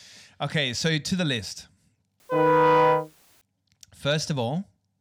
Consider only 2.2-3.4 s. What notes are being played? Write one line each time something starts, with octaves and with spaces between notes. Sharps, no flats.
D#3 B4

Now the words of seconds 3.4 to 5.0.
First of all,